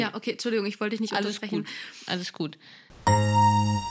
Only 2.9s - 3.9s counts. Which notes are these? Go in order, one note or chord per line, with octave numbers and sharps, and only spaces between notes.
G#2 A#5